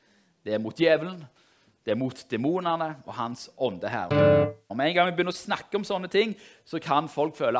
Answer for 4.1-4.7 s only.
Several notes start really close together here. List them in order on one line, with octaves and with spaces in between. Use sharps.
D3 G#2 F2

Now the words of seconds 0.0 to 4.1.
Det er mot djevelen, det er mot demonene og hans ånde her.